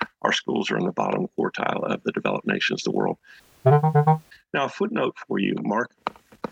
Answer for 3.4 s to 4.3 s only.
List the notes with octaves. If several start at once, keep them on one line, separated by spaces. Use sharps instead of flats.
C3
D3
D#3
D3
D#3